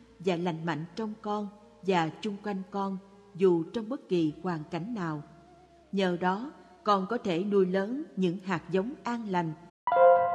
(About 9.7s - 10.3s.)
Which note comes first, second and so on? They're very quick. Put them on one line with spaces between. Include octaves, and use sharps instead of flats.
B5 F5 C5